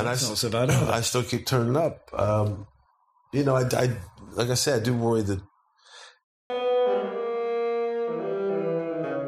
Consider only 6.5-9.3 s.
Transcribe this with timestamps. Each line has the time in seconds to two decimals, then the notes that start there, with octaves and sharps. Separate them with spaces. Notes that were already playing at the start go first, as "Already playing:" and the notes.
Already playing: B3
6.87 G3
6.94 G#3
7.02 A#3
8.09 E3
8.20 G3
8.50 E3
8.79 E3
8.91 D#3
9.03 C#3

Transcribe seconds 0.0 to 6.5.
And I not so bad. I still keep turning up. Um, you know, I, I, like I said, I do worry that